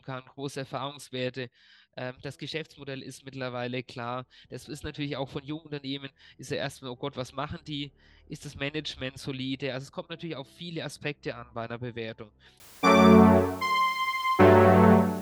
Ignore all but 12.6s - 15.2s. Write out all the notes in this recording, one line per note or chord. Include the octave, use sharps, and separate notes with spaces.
F#2 F#3 A3 D6
C6
G2 F#3 A3